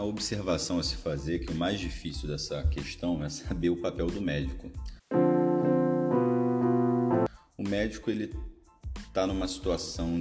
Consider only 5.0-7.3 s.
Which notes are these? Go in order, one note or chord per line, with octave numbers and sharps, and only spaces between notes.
D3 F3 C4
D3 F3 C4
B2 B3 F4
B2 B3 F4
A2 F3 A3 C4